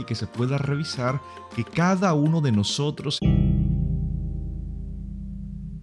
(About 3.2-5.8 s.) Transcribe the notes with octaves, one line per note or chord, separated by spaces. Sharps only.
G1 D#2 C3 D#3 E3 G3